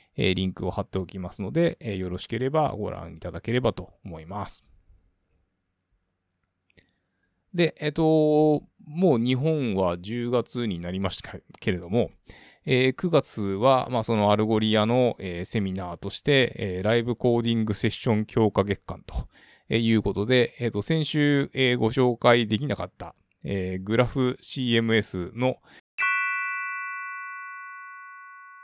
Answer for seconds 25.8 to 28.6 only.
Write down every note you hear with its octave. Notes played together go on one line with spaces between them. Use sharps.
C#6 F#6 B6 D7 E7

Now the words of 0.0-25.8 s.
え、リンクを貼っておきますので、え、よろしければご覧いただければと思います。で、えっと、もう日本は10月になりましたけれども、えー、9月は、まあ、その Algolia の、えー、セミナーとして、えー、 live coding session 強化月間と いうことで、えっ、と、先週、えー、ご紹介できなかった、えー、 GraphCMS の、